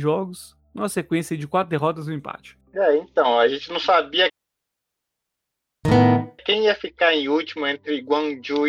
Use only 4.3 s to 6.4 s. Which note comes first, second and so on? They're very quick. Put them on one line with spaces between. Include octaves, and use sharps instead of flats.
D#3 A2 B3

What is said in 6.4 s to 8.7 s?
quem ia ficar em último entre Guangzhou